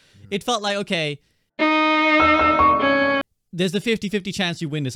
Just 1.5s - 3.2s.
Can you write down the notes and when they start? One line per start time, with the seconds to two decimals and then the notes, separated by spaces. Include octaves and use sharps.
1.59 D#4
2.20 E6
2.39 E6
2.59 C#6
2.80 C#4